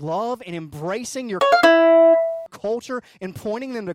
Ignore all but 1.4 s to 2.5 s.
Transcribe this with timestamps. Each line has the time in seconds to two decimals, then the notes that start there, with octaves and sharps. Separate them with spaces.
1.41 C#5
1.52 F5
1.63 E4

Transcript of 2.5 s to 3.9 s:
culture and pointing them to